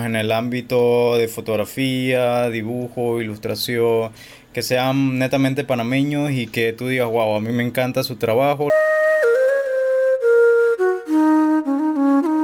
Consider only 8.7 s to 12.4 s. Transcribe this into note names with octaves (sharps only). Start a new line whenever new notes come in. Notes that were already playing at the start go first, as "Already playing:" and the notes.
Already playing: D#5
A#4
C5
C#5
C#5
C5
A#4
F#4
D#4
C#4
D#4
D#4
C#4
F4
D#4